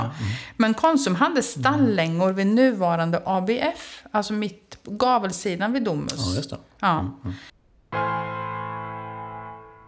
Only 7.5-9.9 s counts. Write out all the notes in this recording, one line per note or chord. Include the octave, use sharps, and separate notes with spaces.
A2 E3 C5 G#5 C6 F6